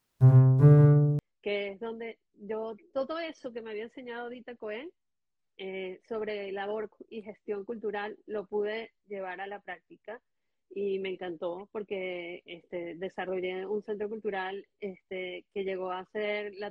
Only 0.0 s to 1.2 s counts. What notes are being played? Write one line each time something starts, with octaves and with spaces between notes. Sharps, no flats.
C3
D3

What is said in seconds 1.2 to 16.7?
que es donde yo todo eso que me había enseñado Dita Cohen eh, sobre labor y gestión cultural lo pude llevar a la práctica y me encantó porque este, desarrollé un centro cultural este, que llegó a ser la